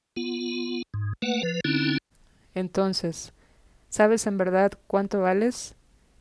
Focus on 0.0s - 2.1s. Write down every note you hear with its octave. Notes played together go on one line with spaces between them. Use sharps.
B3 F4
G#2
A3 A#3 B4 F#5
F3 B4
D3 C4 C#4 D#4 E4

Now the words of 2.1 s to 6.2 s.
Entonces, ¿sabes en verdad cuánto vales?